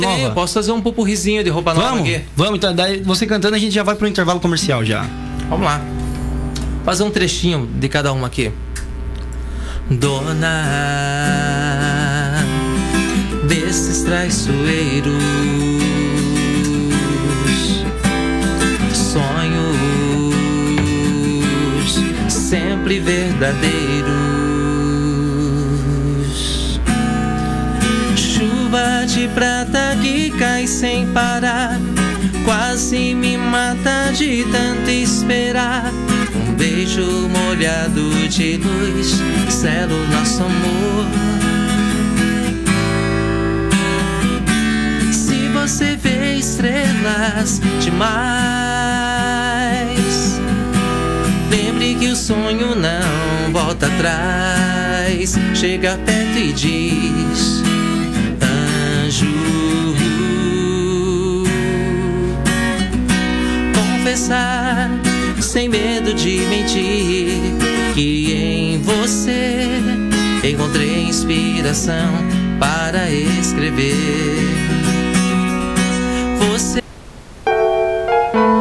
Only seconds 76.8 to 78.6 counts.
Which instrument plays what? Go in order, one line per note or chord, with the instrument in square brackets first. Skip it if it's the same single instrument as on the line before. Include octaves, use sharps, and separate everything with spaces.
[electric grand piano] F#4 G5 [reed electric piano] A4 E5
[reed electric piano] A#4 [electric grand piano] F5 G#5
[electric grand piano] A3 B4 B5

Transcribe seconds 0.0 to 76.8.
Tem, Nova? Posso fazer um pupurrizinho de roupa vamos, nova aqui? Vamos, então daí você cantando a gente já vai pro intervalo comercial já. Vamos lá. Fazer um trechinho de cada uma aqui. Dona desses traiçoeiros, sonhos sempre verdadeiros, chuva de prata que cai sem parar, quase me mata de tanto esperar beijo molhado de luz sela o nosso amor. Se você vê estrelas demais, lembre que o sonho não volta atrás. Chega perto e diz: Confessar sem medo de mentir, que em você encontrei inspiração para escrever. Você